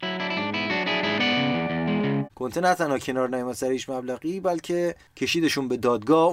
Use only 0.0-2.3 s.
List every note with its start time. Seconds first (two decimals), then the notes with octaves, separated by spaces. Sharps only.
0.03 F#3 E4
0.20 D4 E4
0.30 E4
0.37 G#2 D4
0.54 B3 E4
0.70 F#3 D4 F#4
0.86 D4 E4 G#4
1.03 G#2 E4 G#4
1.19 B3 D5 F#5
1.37 C#3
1.54 E2
1.70 E2
1.88 G#3
2.03 C#3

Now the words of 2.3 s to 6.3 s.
کنته نه تنها کنار نیومد سر هیچ مبلغی بلکه کشیدشون به دادگاه.